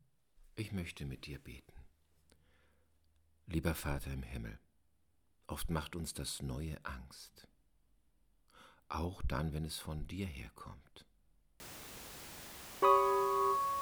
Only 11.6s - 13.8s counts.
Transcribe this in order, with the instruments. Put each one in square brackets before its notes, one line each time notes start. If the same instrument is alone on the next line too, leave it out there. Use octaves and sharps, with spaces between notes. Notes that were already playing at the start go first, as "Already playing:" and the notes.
[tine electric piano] G4 B5 D#6 [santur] C#5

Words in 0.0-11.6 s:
Ich möchte mit dir beten. Lieber Vater im Himmel, oft macht uns das Neue Angst, auch dann, wenn es von dir herkommt,